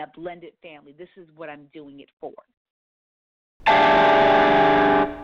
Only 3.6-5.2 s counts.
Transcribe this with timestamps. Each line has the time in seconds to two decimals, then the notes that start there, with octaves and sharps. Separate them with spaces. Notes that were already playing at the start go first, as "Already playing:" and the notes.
3.67 D4 G4 G#4 E5 F5 A5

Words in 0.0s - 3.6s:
a blended family. This is what I'm doing it for.